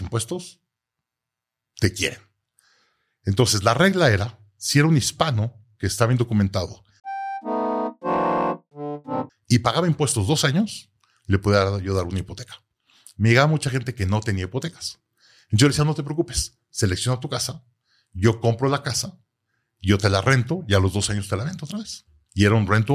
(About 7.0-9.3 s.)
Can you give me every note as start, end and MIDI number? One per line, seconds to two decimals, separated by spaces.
7.06 7.36 79
7.44 7.87 57
7.44 7.87 59
7.44 7.87 63
8.04 8.51 52
8.04 8.51 54
8.04 8.51 58
8.04 8.51 62
8.04 8.51 66
8.04 8.51 72
8.74 8.95 50
9.07 9.21 44
9.07 9.21 47
9.07 9.21 51
9.07 9.21 60
9.07 9.21 62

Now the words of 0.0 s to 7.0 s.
impuestos, te quieren. Entonces la regla era, si era un hispano que estaba indocumentado